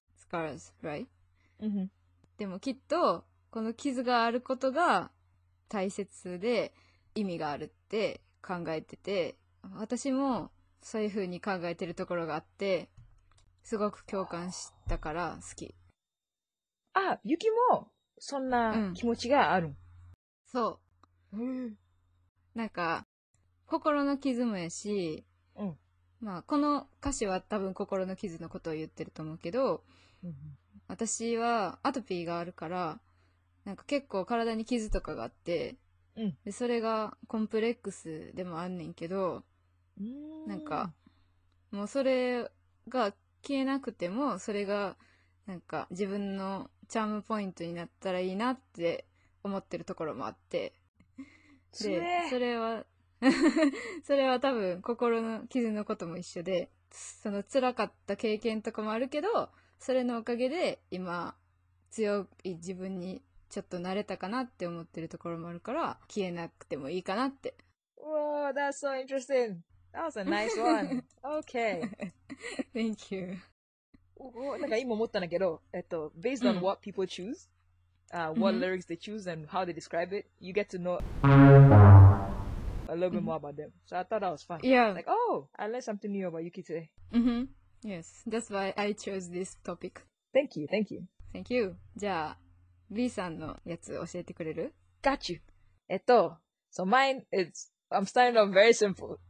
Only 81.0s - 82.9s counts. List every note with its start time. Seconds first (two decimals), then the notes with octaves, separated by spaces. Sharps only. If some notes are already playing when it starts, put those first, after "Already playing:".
81.24 C#3
81.71 G#2
81.82 G2